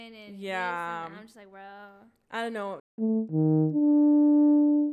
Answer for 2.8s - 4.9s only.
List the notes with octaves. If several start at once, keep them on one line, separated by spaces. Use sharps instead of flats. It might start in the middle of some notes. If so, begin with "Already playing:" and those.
A3
D#3
D4